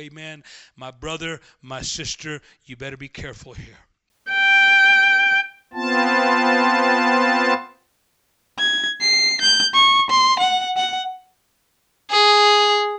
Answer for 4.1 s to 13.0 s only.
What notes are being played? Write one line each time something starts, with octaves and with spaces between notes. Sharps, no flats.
G5
B3 C4 F4 A5
G#6
C7
G6
C#6
C6
F#5
F#5
G#4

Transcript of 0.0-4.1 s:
Amen. My brother, my sister, you better be careful here.